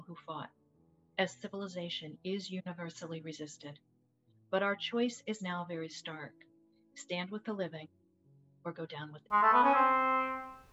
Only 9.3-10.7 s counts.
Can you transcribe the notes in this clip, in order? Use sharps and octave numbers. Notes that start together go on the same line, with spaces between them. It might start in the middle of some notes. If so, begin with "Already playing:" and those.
G#3
A3
B3
C#4
C4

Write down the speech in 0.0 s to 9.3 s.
who fought as civilization is universally resisted. But our choice is now very stark stand with the living or go down with the